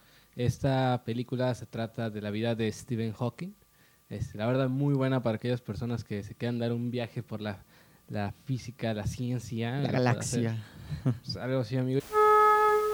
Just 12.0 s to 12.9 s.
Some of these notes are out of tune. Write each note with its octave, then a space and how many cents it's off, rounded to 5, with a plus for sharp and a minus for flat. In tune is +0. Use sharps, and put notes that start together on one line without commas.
G#4 +40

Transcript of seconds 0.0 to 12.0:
Esta película se trata de la vida de Stephen Hawking. Este, la verdad muy buena para aquellas personas que se quieran dar un viaje por la, la física, la ciencia. La galaxia. Pues, algo así, amigo.